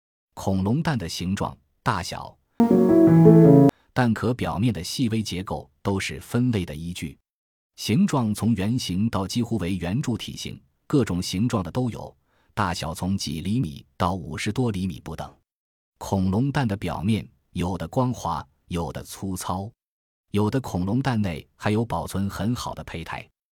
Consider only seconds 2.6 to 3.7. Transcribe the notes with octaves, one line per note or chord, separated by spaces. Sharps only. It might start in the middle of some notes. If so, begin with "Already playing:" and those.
Already playing: A#3
F#3
E4
E3
A3
C#3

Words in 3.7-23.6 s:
蛋壳表面的细微结构都是分类的依据。形状从圆形到几乎为圆柱体型，各种形状的都有，大小从几厘米到五十多厘米不等。恐龙蛋的表面有的光滑，有的粗糙，有的恐龙蛋内还有保存很好的胚胎，